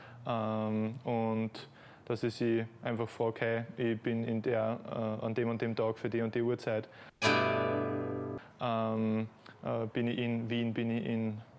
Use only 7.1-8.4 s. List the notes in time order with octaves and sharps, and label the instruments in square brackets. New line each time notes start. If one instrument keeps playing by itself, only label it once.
[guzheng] G2 B2 A3 E4 D5 G#5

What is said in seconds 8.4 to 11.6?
äh, bin ich in Wien, bin ich in